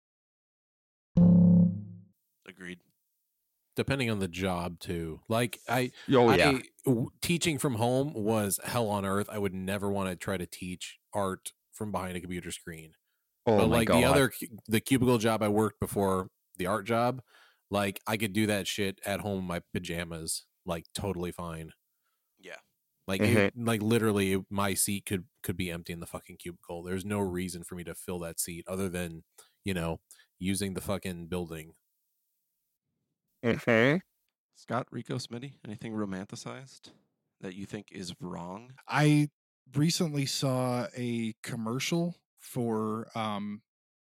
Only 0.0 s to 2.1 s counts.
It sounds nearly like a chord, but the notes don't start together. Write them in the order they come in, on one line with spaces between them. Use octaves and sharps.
F3 G#2 G#3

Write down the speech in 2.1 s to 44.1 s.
Agreed. Depending on the job too. Like I, Oh I w- teaching from home was hell on earth. I would never want to try to teach art from behind a computer screen. Oh but my like god. the other the cubicle job I worked before the art job, like I could do that shit at home in my pajamas, like totally fine. Yeah. Like Mhm. it- like literally my seat could could be empty in the fucking cubicle. There's no reason for me to fill that seat other than, you know, using the fucking building. Mhm. Scott, Rico, Smitty, anything romanticized that you think is wrong? I recently saw a commercial for um